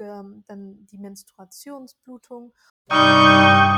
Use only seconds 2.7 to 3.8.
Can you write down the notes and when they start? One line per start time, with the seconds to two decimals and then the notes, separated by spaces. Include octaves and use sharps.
2.91 G2 C3 G3 D#4 G5 C#6 D#6 G6